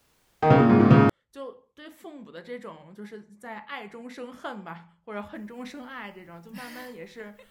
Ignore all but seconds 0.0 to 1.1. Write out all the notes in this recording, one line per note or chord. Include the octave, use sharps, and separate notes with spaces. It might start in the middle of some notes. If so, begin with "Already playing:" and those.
D#3
C#3
A#2
G#2
A#2
C#3